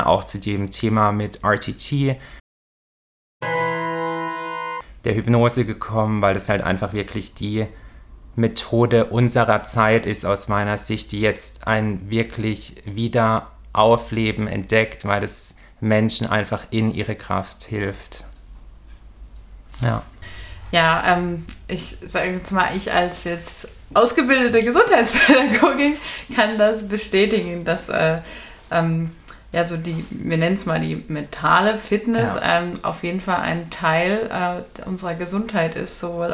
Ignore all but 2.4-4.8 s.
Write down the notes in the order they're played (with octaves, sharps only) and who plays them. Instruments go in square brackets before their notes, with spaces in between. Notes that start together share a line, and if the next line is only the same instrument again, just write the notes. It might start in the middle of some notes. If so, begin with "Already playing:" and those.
[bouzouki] E3 [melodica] B4 A#5 C6